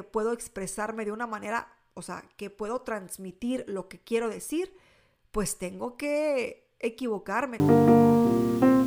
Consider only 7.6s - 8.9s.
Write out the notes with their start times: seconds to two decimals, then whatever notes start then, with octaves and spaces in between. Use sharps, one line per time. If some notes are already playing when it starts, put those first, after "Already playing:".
Already playing: G2 D3
7.69 A#3
7.88 A#3
8.24 C2 A#2
8.62 C4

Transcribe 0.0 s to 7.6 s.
puedo expresarme de una manera, o sea, que puedo transmitir lo que quiero decir, pues tengo que equivocarme,